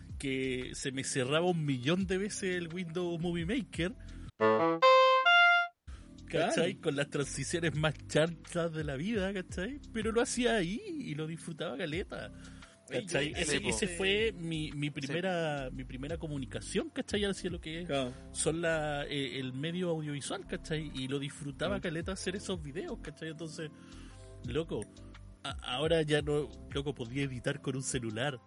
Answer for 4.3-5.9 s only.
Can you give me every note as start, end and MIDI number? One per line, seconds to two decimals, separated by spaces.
4.41 4.58 45
4.58 4.74 52
4.83 5.18 72
5.25 5.62 77